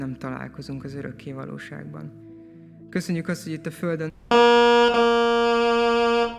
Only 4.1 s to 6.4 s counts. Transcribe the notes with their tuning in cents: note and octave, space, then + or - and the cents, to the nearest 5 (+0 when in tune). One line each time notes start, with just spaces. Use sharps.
A#3 +35
A#3 +10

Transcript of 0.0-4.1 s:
nem találkozunk az örökké valóságban. Köszönjük azt, hogy itt a Földön